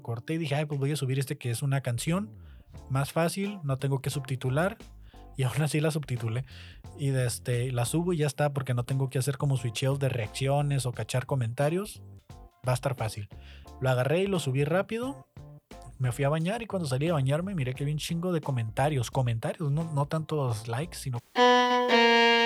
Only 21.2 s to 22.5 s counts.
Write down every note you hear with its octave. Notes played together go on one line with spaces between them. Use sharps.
B3
A#3